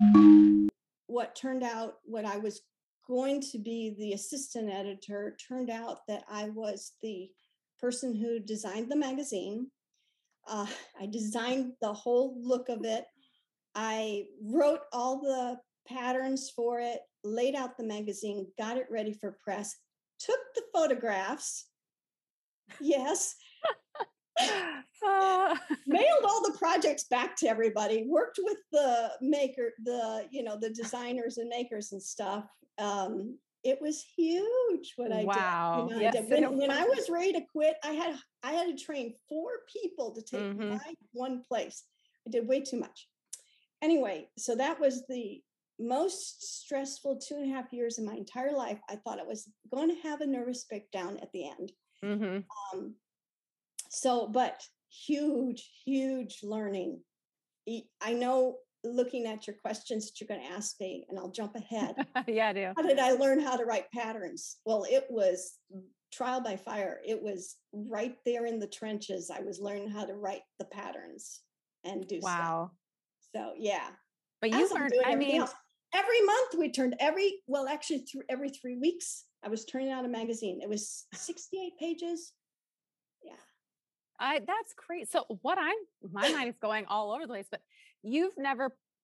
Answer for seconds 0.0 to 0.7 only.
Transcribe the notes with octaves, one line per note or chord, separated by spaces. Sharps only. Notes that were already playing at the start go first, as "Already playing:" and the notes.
Already playing: G#3
D#4